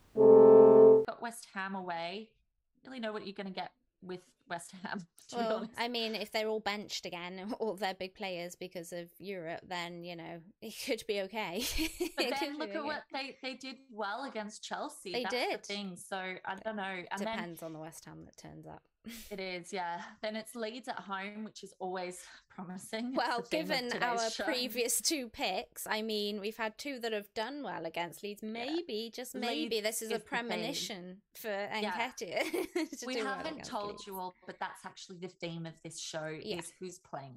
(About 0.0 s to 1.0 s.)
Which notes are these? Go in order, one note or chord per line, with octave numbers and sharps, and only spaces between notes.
C3 G#3 A3 A4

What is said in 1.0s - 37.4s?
got West Ham away. Really know what you're going to get with West Ham. Well, I mean, if they're all benched again, all their big players because of Europe, then you know it could be okay. But then look at okay. what they they did well against Chelsea. They That's did the thing. So I don't know. And Depends then, on the West Ham that turns up. It is, yeah. Then it's Leeds at home, which is always promising. Well, given our show. previous two picks, I mean, we've had two that have done well against Leeds. Maybe, yeah. just maybe, Leeds this is, is a premonition for Nketiah. Yeah. we haven't well told Leeds. you all, but that's actually the theme of this show yeah. is who's playing